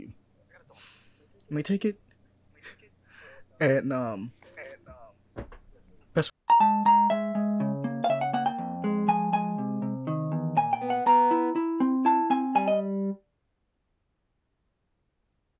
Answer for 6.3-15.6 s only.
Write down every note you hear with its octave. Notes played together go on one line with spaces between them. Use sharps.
A#5
G#3 A5
G#3 A#5
G#3 E5
G#3
C#3
A#3
F5
C#3 E5
F#5
A#3 F#5
G5
F2
G#3
F3 G#5
G#3 G#5
C3
C3
D#3
E2
A#2 G#5
G5
B3
F#5
B3 A#5
E4
E4
C4
E4 A5
C4 G#5
G3 G#5
D#5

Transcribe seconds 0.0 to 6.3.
you." And they take it, and um, best